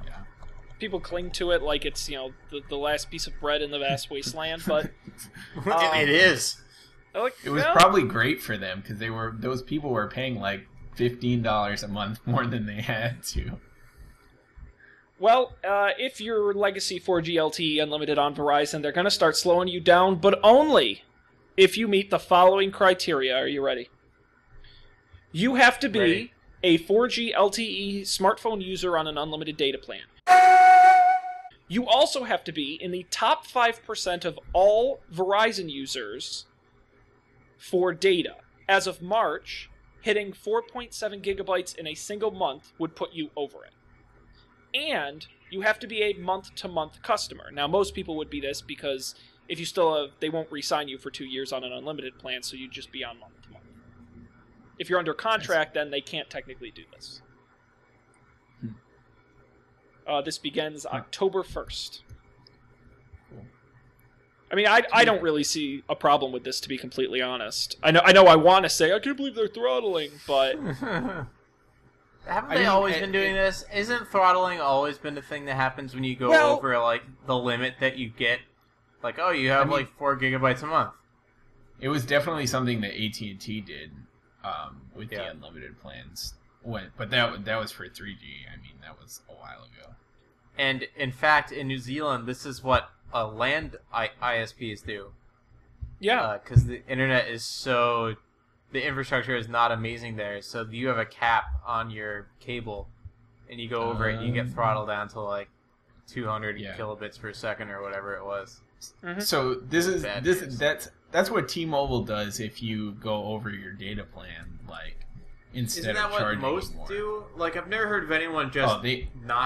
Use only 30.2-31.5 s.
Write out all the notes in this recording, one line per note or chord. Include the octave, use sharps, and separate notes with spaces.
F#5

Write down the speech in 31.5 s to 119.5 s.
You also have to be in the top 5% of all Verizon users for data. As of March, hitting 4.7 gigabytes in a single month would put you over it and you have to be a month to month customer. Now, most people would be this because if you still have, they won't re-sign you for two years on an unlimited plan, so you'd just be on month to month. If you're under contract, then they can't technically do this. Hmm. Uh, this begins October first. I mean, I, I don't really see a problem with this, to be completely honest. I know I know I want to say I can't believe they're throttling, but Haven't I they mean, always it- been doing this? Isn't throttling always been the thing that happens when you go Well- over like the limit that you get? Like, oh, you have I mean- like four gigabytes a month. It was definitely something that AT and T did um, with Yeah. the unlimited plans. When, but that that was for three G. I mean, that was a while ago. And in fact, in New Zealand, this is what uh, land I- ISPs do yeah, because the internet is so the infrastructure is not amazing there. So you have a cap on your cable, and you go over it, and you get Um, throttled down to like 200 Yeah. kilobits per second or whatever it was. Mhm. So this is Bad this news. that's that's what T-Mobile does if you go over your data plan, like instead Isn't that of what most more. do? Like, I've never heard of anyone just Oh, they not.